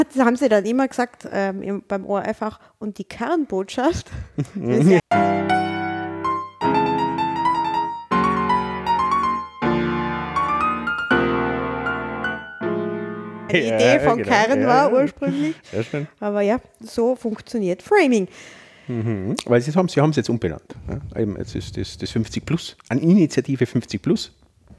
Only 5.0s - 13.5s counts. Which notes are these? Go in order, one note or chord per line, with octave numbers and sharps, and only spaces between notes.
G2 E3 G3 F5
F#5
C6
F2 C#3 E3 G#3 A#5
A5
A5
A#5
A5
A#5
B5
A#5
A5
A#5
D#2 C#3 F#3 C6
C#6
C6
B5
A#5
C6
C#6
C6
D#2 D3 F3
C#6
D6
D#6
F6
F6
D2 C3 F3 A#3 F#6
F6
F#6
A2 F3 G#3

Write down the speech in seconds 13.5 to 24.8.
Idee von genau. Kern war ursprünglich. Aber ja, so funktioniert Framing. Mhm. Weil sie haben sie haben es jetzt umbenannt. Ja? Eben, jetzt ist das, das 50 Plus, an Initiative 50 Plus.